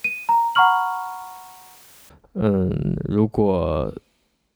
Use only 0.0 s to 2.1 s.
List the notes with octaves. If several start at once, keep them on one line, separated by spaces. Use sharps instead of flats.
D#7
A#5
F#5 A#5 B5 C#6 F6 F#7